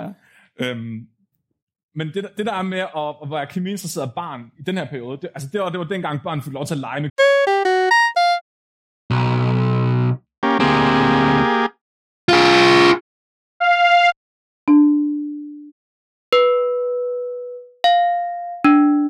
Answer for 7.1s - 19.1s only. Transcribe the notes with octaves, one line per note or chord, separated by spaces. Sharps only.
C#5
G4
F#4
A#5
F5
B1
A#3 C#4 G4
D2 A#3 C4 G4 G#4
F4 G#4
F5
D4
B4
F5
D4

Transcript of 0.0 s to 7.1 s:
ja. Øhm, men det, der- det der er med at, at være kemiinteresseret barn i den her periode, det, altså det var, det var dengang børn fik lov til at lege med